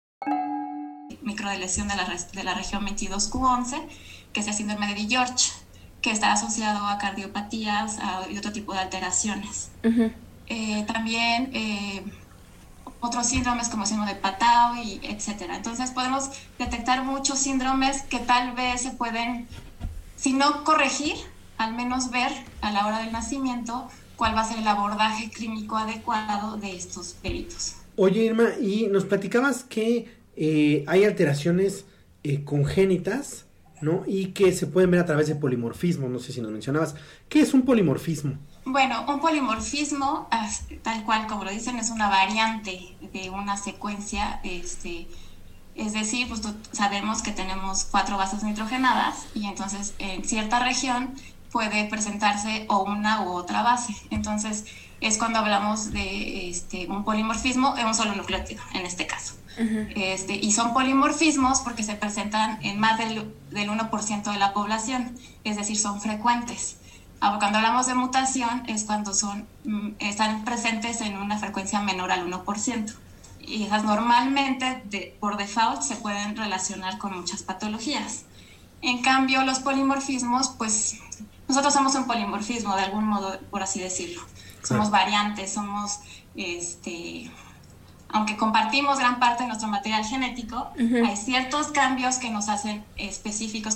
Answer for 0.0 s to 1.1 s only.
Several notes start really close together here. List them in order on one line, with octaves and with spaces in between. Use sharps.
G5 D4 F#5